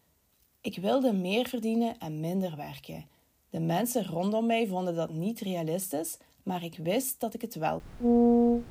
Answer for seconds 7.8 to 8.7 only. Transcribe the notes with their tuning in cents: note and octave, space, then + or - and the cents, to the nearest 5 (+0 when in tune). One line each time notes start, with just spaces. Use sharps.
A#3 +30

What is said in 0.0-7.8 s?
Ik wilde meer verdienen en minder werken. De mensen rondom mij vonden dat niet realistisch, maar ik wist dat ik het wel